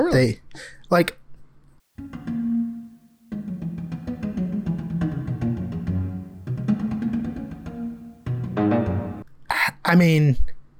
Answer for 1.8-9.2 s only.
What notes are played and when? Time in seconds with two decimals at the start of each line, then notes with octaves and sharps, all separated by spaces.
1.98 C#4
2.13 B3
2.27 A#3
3.32 G#3
3.48 F#3
3.62 E3
3.78 D#3
3.92 B3
4.07 B3
4.23 G#3
4.37 F#3
4.52 G#3
4.66 E3
4.78 E3
4.90 D#3
5.01 D#3
5.11 C#3
5.27 B2
5.41 A#2
5.57 F#2
5.72 E2
5.87 F#2
6.47 B2
6.57 G#3
6.68 G#3
6.79 A#3
6.91 B3
7.02 A#3
7.13 A#3
7.24 B3
7.36 C#4
7.51 B3
7.66 A#3
8.26 B2
8.44 F#2
8.57 G#2
8.71 A#2
8.86 F#2